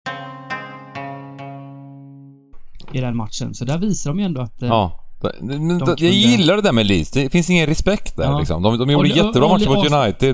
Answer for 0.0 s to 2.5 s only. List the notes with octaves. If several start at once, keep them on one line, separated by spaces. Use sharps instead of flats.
C#3 C4
G#3 C4
C#3
C#3